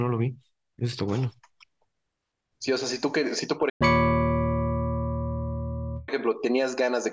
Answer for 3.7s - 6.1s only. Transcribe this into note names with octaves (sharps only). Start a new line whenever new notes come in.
D#2 A#2 C#5 B5 D6 C#7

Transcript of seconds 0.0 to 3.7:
no lo vi. Eso está bueno. Sí, o sea, si tú, que, si tú, por